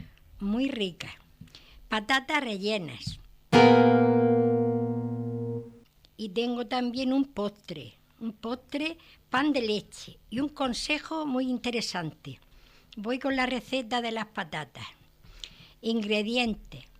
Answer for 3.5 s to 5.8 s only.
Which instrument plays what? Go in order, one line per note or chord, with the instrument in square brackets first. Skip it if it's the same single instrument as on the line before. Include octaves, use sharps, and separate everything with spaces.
[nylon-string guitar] A#2 A#3 B3 G#4 A#4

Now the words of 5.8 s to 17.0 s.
Y tengo también un postre. Un postre, pan de leche. Y un consejo muy interesante. Voy con la receta de las patatas. Ingredientes.